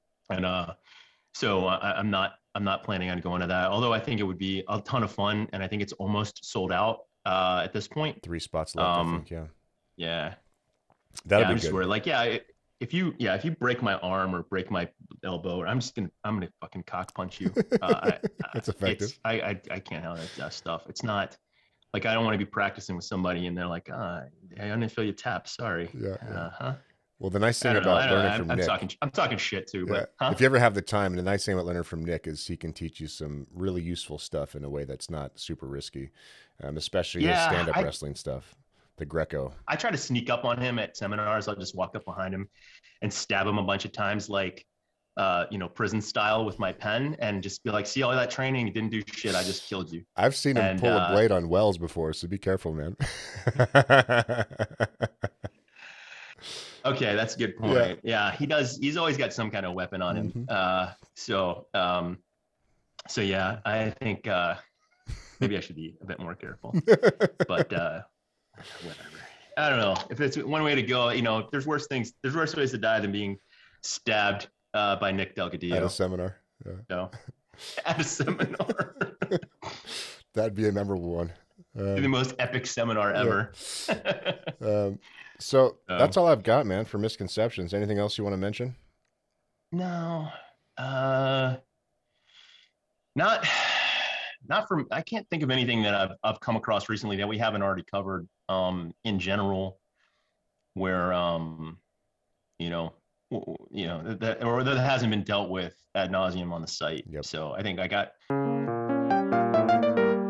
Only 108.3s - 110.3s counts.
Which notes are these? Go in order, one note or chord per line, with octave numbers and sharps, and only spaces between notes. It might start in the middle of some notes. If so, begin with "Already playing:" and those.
Already playing: C#3
A#3
A#2
C#4
G3 G5
A#2 F5
A2 E5
F5
A#3
D5
G3 A#4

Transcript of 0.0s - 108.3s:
And uh, so I, I'm not. I'm not planning on going to that. Although I think it would be a ton of fun, and I think it's almost sold out uh, at this point. Three spots left, I Um, think. Yeah, Yeah. That'll yeah, be good. worried. Like, yeah, if you, yeah, if you break my arm or break my elbow, I'm just gonna, I'm gonna fucking cock punch you. Uh, I, That's effective. it's- I, I, I can't handle that stuff. It's not like I don't want to be practicing with somebody and they're like, ah, I didn't feel you tap. Sorry. Yeah, yeah. Uh huh. Well, the nice thing about know. learning from I'm Nick, talking, I'm talking shit too, yeah, but huh? if you ever have the time, and the nice thing about learning from Nick is he can teach you some really useful stuff in a way that's not super risky, um, especially Yeah, stand-up I- wrestling stuff, the Greco. I try to sneak up on him at seminars. I'll just walk up behind him and stab him a bunch of times, like, uh, you know, prison style with my pen, and just be like, "See all that training? You didn't do shit. I just killed you." I've seen him And, pull a uh, blade on Wells before, so be careful, man. Okay, that's a good point. Yeah. he does. He's always got some kind of weapon on him. Mhm. Uh, so, um, so yeah, I think uh, maybe I should be a bit more careful. But uh, whatever. I don't know if it's one way to go. You know, there's worse things. There's worse ways to die than being stabbed uh, by Nick Delgadillo At a seminar. Yeah. So, at a seminar, That'd be a memorable one. the Um, most epic seminar ever. um, so Oh. that's all I've got, man, for misconceptions. Anything else you want to mention? No, uh, not, not from. I can't think of anything that I've I've come across recently that we haven't already covered. Um, in general, where um, you know, you know that or that hasn't been dealt with ad nauseum on the site. Yep. So I think I got